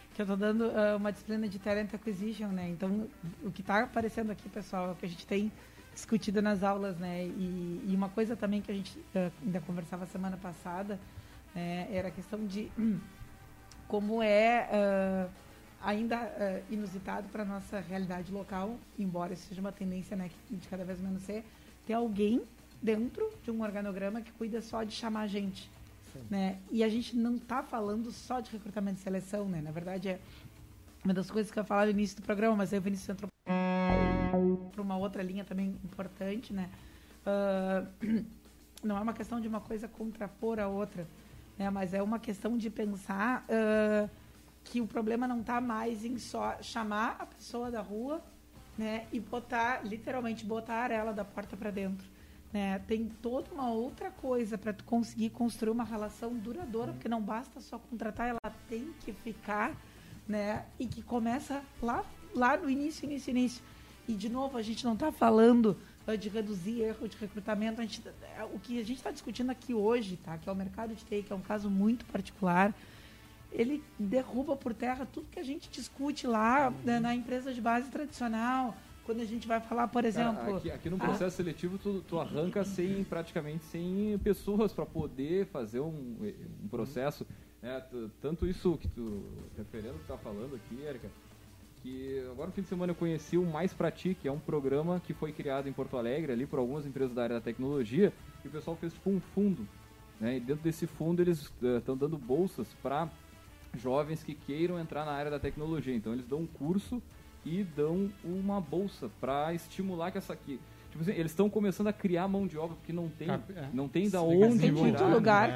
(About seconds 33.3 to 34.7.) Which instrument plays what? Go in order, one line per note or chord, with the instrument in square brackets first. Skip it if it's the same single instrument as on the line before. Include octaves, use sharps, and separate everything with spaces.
[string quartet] F#3
[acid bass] F1
F#3